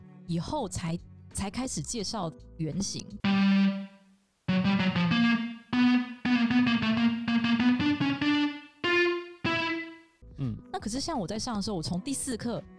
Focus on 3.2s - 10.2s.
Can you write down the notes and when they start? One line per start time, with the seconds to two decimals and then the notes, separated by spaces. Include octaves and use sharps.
3.25 G3
4.49 F#3
4.65 G3
4.80 F#3
4.96 F3
5.11 A#3
5.73 B3
6.26 B3
6.35 A#3
6.51 B3
6.67 A#3
6.83 A3
6.97 A#3
7.28 A#3
7.45 A#3
7.60 B3
7.81 D4
8.01 C#4
8.22 D4
8.84 F4
9.46 E4